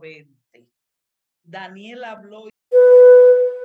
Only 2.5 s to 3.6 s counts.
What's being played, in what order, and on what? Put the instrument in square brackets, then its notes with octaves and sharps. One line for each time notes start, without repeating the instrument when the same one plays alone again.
[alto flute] B4